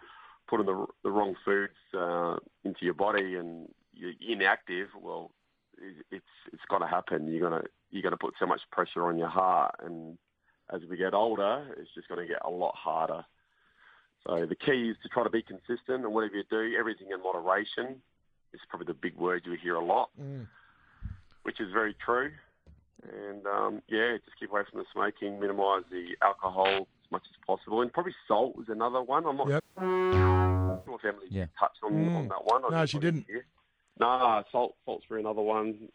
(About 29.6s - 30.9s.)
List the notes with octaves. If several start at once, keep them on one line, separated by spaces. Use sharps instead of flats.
F#3
F#2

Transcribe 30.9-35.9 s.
sure if Emily Yeah. touched on, Mm. on that one. I No, she didn't. hear. No, salt salt's for another one.